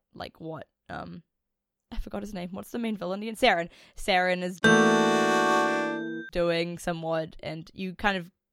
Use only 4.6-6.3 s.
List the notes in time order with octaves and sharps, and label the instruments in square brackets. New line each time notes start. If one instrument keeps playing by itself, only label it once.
[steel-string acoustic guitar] E3 A#3 [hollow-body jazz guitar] A3 [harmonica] D4 F#4 [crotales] G6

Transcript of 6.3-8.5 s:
doing somewhat, and you kind of